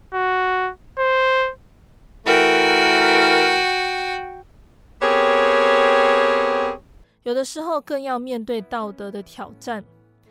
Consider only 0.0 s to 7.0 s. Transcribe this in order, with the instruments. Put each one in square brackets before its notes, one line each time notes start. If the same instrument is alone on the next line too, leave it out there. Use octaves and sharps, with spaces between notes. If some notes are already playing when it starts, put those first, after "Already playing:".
[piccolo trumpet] F#4
C5
[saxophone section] E3 A3 A#4 [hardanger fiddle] F#4 G5
[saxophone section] B3 C4 G4 G#4 A#4 C#5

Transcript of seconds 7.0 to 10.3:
有的时候更要面对道德的挑战。